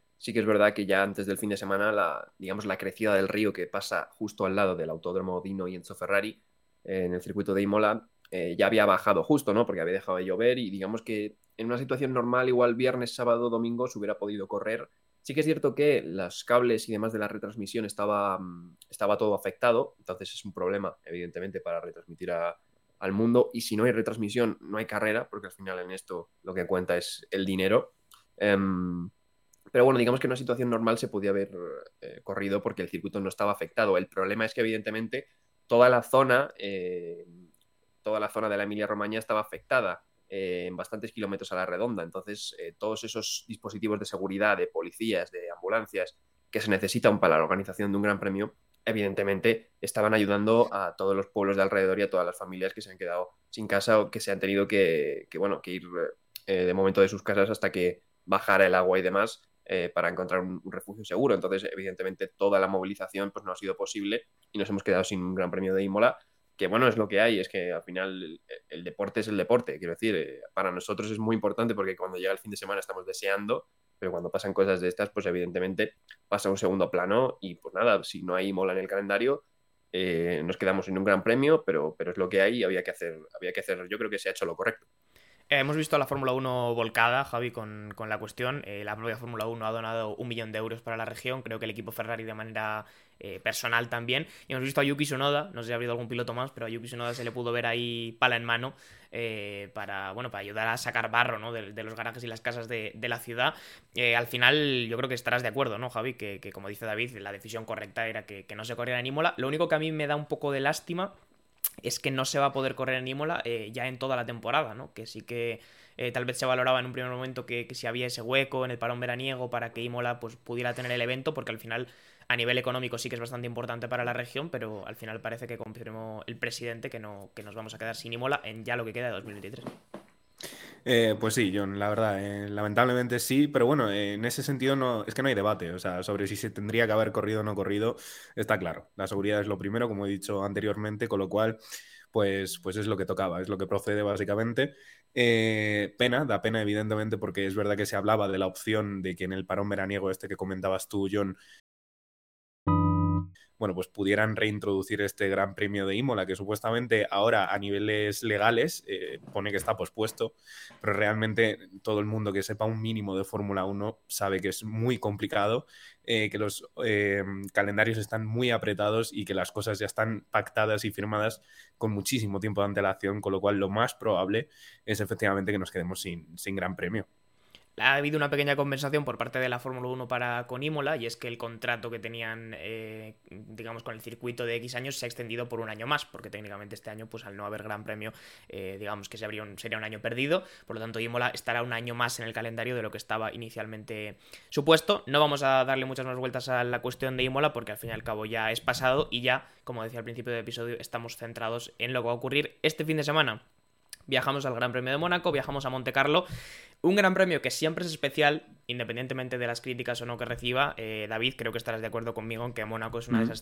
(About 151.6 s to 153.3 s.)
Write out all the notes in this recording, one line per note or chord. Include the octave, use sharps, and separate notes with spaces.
F#2 E3 D4 B5 D#6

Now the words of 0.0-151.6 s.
sí que es verdad que ya antes del fin de semana, la, digamos, la crecida del río que pasa justo al lado del autódromo Dino y Enzo Ferrari eh, en el circuito de Imola eh, ya había bajado justo, ¿no? Porque había dejado de llover y digamos que en una situación normal, igual viernes, sábado, domingo, se hubiera podido correr. Sí que es cierto que los cables y demás de la retransmisión estaba, mm, estaba todo afectado, entonces es un problema, evidentemente, para retransmitir a, al mundo. Y si no hay retransmisión, no hay carrera, porque al final en esto lo que cuenta es el dinero. Em, pero bueno, digamos que en una situación normal se podía haber eh, corrido porque el circuito no estaba afectado. El problema es que, evidentemente, toda la zona, eh, toda la zona de la Emilia-Romagna estaba afectada eh, en bastantes kilómetros a la redonda. Entonces, todos esos dispositivos de seguridad, de policías, de ambulancias que se necesitan para la organización de un gran premio, evidentemente estaban ayudando a todos los pueblos de alrededor y a todas las familias que se han quedado sin casa o que se han tenido que, que bueno, que ir eh, de momento de sus casas hasta que bajara el agua y demás eh, para encontrar un, refugio seguro. Entonces, evidentemente, toda la movilización pues, no ha sido posible y nos hemos quedado sin un gran premio de Imola, que bueno, es lo que hay, es que al final el, el deporte es el deporte, quiero decir, eh, para nosotros es muy importante porque cuando llega el fin de semana estamos deseando pero cuando pasan cosas de estas, pues evidentemente pasa un segundo plano y pues nada, si no hay mola en el calendario, eh, nos quedamos sin un gran premio, pero, pero es lo que hay y había que hacer, había que hacer, yo creo que se ha hecho lo correcto. Eh, hemos visto a la Fórmula 1 volcada, Javi, con, con la cuestión. Eh, la propia Fórmula 1 ha donado un millón de euros para la región. Creo que el equipo Ferrari de manera eh, personal también. Y hemos visto a Yuki Sonoda, no sé si ha habido algún piloto más, pero a Yuki Sonoda se le pudo ver ahí pala en mano para, bueno, para ayudar a sacar barro ¿no? de, los garajes y las casas de, la ciudad. al final, yo creo que estarás de acuerdo, ¿no, Javi? Que, que como dice David, la decisión correcta era que, que no se corriera en Imola. Lo único que a mí me da un poco de lástima es que no se va a poder correr en Imola eh, ya en toda la temporada, ¿no? Que sí que eh, tal vez se valoraba en un primer momento que, si había ese hueco en el parón veraniego para que Imola pues, pudiera tener el evento, porque al final a nivel económico sí que es bastante importante para la región, pero al final parece que confirmó el presidente que, no, que nos vamos a quedar sin Imola en ya lo que queda de 2023. Eh, pues sí, John, la verdad, eh, lamentablemente sí, pero bueno, en ese sentido no, es que no hay debate, o sea, sobre si se tendría que haber corrido o no corrido, está claro. La seguridad es lo primero, como he dicho anteriormente, con lo cual, pues, pues es lo que tocaba, es lo que procede básicamente. Eh, pena, da pena evidentemente porque es verdad que se hablaba de la opción de que en el parón veraniego este que comentabas tú, John,